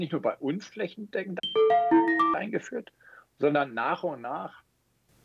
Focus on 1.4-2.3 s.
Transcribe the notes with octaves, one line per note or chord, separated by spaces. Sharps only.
G7
A4
F5
E4
A#6
D6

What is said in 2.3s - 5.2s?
eingeführt, sondern nach und nach